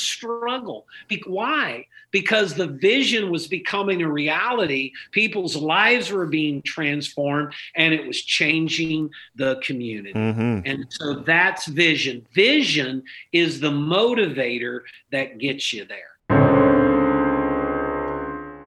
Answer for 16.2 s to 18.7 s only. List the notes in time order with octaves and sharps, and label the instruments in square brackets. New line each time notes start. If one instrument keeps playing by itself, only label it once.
[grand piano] C#2 D3 C4 C#5